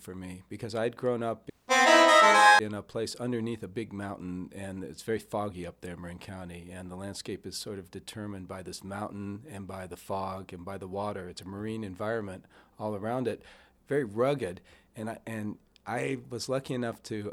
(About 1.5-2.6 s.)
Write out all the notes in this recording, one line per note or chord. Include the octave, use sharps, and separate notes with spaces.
B3 C4
D#4 E4
D#5 E5
G#3 A4
C5 G#5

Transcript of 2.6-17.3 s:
in a place underneath a big mountain and it's very foggy up there, Marin County, and the landscape is sort of determined by this mountain and by the fog and by the water. It's a marine environment all around it, very rugged, and I, and I was lucky enough to.